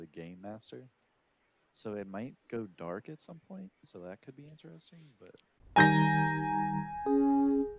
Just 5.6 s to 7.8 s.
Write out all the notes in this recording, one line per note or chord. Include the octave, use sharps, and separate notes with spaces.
D#3 G3 G#5 A#5 G6 A#6
C#4 G#4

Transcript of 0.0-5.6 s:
the game master. So it might go dark at some point, so that could be interesting, but